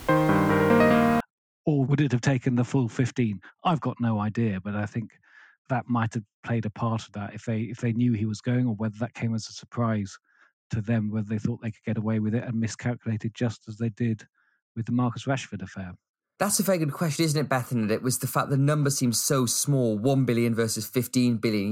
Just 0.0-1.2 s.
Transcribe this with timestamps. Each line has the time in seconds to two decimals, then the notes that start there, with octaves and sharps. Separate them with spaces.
0.09 D#3 C5
0.29 G2
0.49 G2 A#4
0.60 A#4
0.70 A#3 C5
0.80 D#5
0.90 A#3 F5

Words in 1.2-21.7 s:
Or would it have taken the full 15? I've got no idea, but I think that might have played a part of that if they if they knew he was going or whether that came as a surprise to them, whether they thought they could get away with it and miscalculated just as they did with the Marcus Rashford affair. That's a very good question, isn't it, Bethan? And it was the fact the number seems so small 1 billion versus 15 billion.